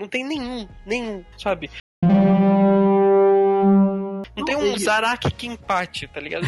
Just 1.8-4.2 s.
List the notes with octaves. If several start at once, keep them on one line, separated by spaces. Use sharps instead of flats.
F3
G3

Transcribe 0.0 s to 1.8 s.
Não tem nenhum, nenhum, sabe?